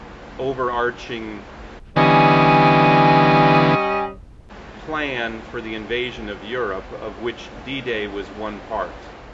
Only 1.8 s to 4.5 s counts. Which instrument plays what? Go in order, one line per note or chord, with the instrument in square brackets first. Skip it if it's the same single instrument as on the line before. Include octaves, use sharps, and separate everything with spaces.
[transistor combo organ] D3 E3 B3 [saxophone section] G3 C#4 D#5 [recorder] G#5